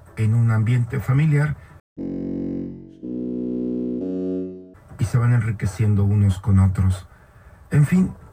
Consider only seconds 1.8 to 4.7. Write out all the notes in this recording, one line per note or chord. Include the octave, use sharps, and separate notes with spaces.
F#1
B1
F#2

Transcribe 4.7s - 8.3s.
y se van enriqueciendo unos con otros. En fin,